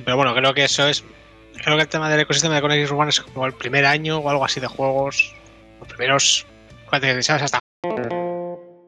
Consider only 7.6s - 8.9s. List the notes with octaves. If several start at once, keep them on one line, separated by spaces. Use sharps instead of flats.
F3
A3
B2
A#2
F3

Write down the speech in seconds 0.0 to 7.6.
pero bueno, creo que eso es. Creo que el tema del ecosistema de Connect One es como el primer año o algo así de juegos. Los primeros. ¿cuánto ¿sabes? Hasta